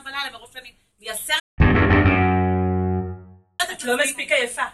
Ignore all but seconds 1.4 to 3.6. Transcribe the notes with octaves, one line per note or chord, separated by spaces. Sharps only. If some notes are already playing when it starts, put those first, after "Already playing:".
E2 G2
E2 G2
E2 G2
F#2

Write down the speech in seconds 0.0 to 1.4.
בלילה, מרוב שאני מייסרת